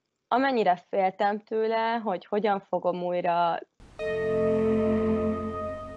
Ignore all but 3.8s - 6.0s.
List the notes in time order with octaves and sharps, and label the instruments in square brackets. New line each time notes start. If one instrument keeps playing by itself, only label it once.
[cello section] F2 C3 A3 [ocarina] A4 [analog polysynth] D#5